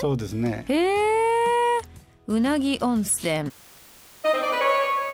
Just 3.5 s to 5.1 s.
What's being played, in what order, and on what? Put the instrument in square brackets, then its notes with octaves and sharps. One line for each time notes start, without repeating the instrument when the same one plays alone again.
[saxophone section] D#5
C4
D5
B4
C#5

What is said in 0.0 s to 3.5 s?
そうですね。へえうなぎ温泉。